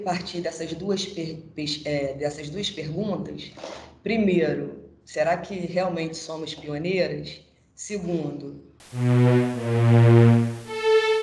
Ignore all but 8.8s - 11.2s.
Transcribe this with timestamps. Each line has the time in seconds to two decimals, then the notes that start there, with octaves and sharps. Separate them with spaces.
8.91 B2
9.51 A#2
10.64 A4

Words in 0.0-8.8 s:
parti dessas duas, é, dessas duas perguntas, primeiro, será que realmente somos pioneiras? Segundo,